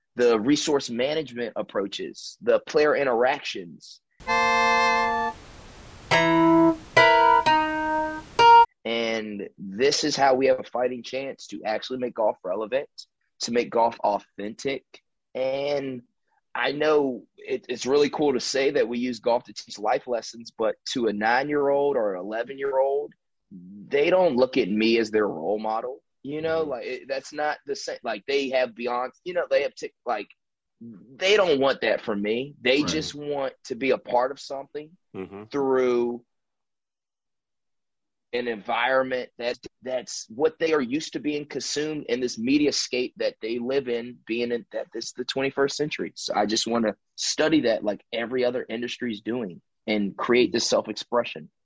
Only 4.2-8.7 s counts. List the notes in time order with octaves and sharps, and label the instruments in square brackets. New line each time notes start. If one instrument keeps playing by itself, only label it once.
[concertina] A#3 A5 [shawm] C5
[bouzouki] E3 E4 A#5
E4 A#4 B4
D#4
A#4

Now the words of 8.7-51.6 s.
And this is how we have a fighting chance to actually make golf relevant, to make golf authentic. And I know it, it's really cool to say that we use golf to teach life lessons, but to a nine year old or an 11 year old, they don't look at me as their role model. You know, Mhm. like it, that's not the same. Like they have beyond, you know, they have t- like they don't want that from me. They Right. just want to be a part of something Mm-hmm. through an environment that's that's what they are used to being consumed in this media scape that they live in being in that this is the 21st century so i just want to study that like every other industry is doing and create this self-expression